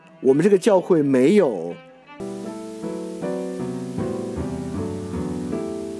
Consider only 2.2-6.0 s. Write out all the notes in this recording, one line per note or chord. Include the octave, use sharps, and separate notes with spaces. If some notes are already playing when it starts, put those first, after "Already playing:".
Already playing: B2 G3 B3 E4 G4
A3 E4 A4
F#3 A3 E4 B4
F#3 C4 F#4 B4 D5
C3 F#3 B3
A2 G3 B3 F#4 C5
E2 C3 G3
G2 F#3 A3
E2 D3 F#3 B3
A3 E4 G4